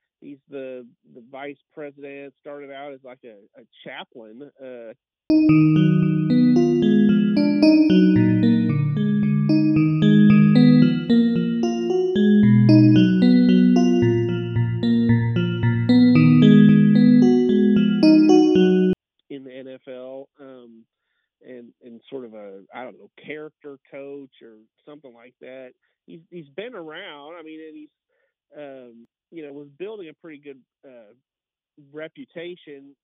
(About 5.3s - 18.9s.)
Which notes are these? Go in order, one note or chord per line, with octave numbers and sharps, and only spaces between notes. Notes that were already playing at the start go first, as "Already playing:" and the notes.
Already playing: D#4
D#3
F#3
D#3
B3
F4
G#3
F3
D4
D#4
F#3
A#2
A#3
D3
G#3
D3
D#4
D#3
G#3
D#3
B3
F3
A#3
F3
F4
F#4
G#3
B2
D#4
F#3
B3
F#3
F4
A#2
F3
A#2
A#3
A#2
F3
A#2
B3
D#3
G#3
D#3
B3
F#4
G#3
F3
D#4
F#4
F#3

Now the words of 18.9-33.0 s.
in the NFL, um, and and sort of a I don't know character coach or something like that. He's he's been around. I mean, and he's um, you know was building a pretty good uh, reputation.